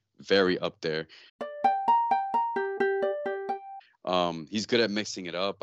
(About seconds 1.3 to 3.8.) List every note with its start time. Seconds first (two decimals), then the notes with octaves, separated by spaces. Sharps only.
1.41 D5
1.64 G5
1.88 A#5
2.11 G5
2.34 A#5
2.56 G4
2.80 G4
3.02 D5
3.26 G4
3.49 G5